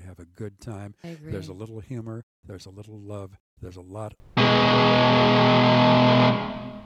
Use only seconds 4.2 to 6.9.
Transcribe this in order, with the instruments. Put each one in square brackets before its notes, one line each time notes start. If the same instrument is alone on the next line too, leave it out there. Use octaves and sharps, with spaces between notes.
[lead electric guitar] B2 G#3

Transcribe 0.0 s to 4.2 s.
have a good time. I agree. There's a little humor, there's a little love, there's a lot